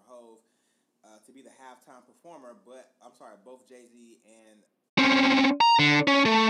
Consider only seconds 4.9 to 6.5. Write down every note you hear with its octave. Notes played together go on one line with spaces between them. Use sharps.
C4 C#4
A#5
D3
C#4
A3